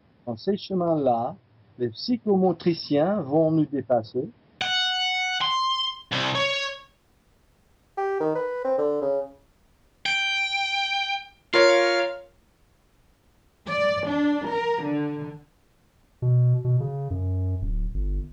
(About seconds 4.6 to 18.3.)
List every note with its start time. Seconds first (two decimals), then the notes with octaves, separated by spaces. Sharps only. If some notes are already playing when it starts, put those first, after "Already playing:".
4.62 F#5
5.41 C6
6.12 C2
6.35 C#5
7.97 G4
8.20 D#3
8.35 B4
8.65 C4
8.78 D3
9.01 C#3
10.06 G5
11.54 F4 A#4 C#5 F5
13.68 D5
14.09 D4
14.48 A#4
14.84 D3
16.22 B2
16.65 B2
16.80 C#3
17.10 F#2
17.61 D1
17.94 G1